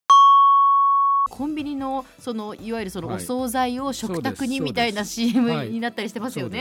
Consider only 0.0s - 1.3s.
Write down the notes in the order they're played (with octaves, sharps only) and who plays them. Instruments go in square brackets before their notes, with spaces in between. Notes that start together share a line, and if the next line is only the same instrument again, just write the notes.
[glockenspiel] C#6